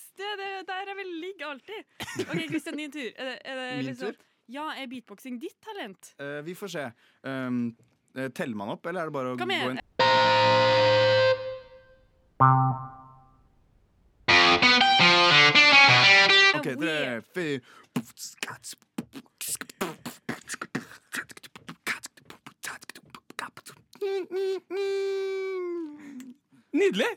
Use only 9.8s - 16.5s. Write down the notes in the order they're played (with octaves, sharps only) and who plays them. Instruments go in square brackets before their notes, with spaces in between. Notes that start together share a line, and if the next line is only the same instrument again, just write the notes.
[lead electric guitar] C5 A#5
[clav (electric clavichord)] C3
[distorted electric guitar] F2
B3
G5
F3
D3
D4
C#4
B2
G3
G4